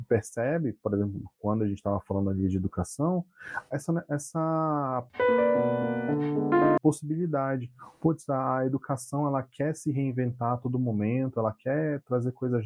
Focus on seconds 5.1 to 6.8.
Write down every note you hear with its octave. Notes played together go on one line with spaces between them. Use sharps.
B4
A#3
D5
B2
A#3
D3
G#3 B3
F4
D3 D#4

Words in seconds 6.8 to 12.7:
possibilidade. Putz, a educação ela quer se reinventar a todo momento, ela quer trazer coisas